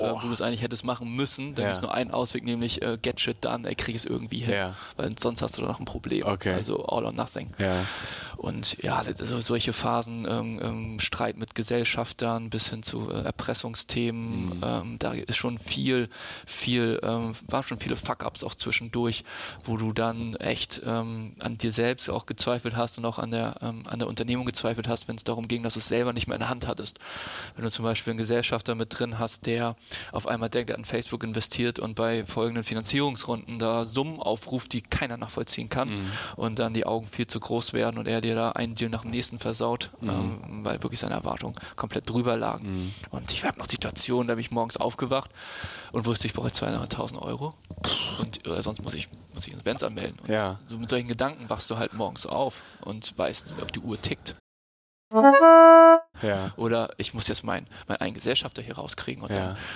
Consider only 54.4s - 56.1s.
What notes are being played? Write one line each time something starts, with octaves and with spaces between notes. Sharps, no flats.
A3
C#4
C#5
E4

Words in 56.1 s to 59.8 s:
Ja. Oder ich muss jetzt meinen mein einen Gesellschafter hier rauskriegen und ja.